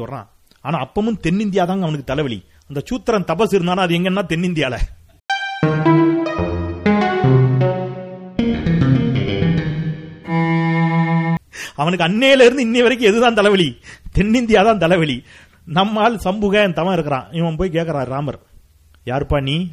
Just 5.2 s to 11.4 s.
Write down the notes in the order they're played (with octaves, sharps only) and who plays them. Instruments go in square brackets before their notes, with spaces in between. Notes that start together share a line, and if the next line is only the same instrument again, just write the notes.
[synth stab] G5
D#3
E4
D#5
F2
G#3
F#4
C3
F#3
[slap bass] A#3
D2
E3
C3
A#3
G2
G2
E3
D#3
[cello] E3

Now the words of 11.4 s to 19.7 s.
அவனுக்கு அன்னையில இருந்து இன்னை வரைக்கும் எதுதான் தலைவலி? தென்னிந்தியா தான் தலைவலி. நம்மால் சம்புகன் தவன் இருக்கிறான். இவன் போய் கேட்கிறான் ராமர் யாருப்பா நீ?